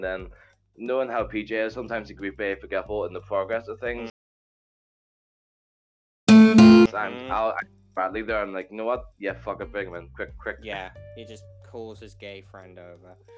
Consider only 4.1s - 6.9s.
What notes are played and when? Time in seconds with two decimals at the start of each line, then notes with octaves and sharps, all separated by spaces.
6.28 A3
6.58 F4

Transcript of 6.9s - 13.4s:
Mhm. And I'll I, Bradley there, I'm like, you know what? Yeah, fuck it, bring him in, quick, quick. Yeah, he just calls his gay friend over.